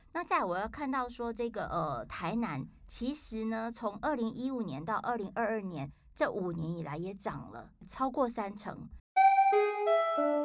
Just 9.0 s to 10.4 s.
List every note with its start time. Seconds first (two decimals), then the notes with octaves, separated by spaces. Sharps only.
9.17 G5
9.52 G#4
9.87 E5
10.18 D4